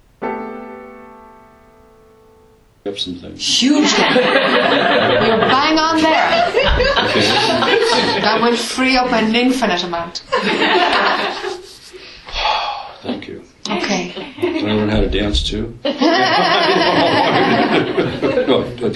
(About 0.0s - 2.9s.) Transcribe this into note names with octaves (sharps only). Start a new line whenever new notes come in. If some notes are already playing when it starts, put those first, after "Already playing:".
A3 B3 G4 A4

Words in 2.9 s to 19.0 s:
up some things. Hugely. you're bang on there. Okay. That will free up an infinite amount. Thank you. Okay. Can I learn how to dance too? no, but,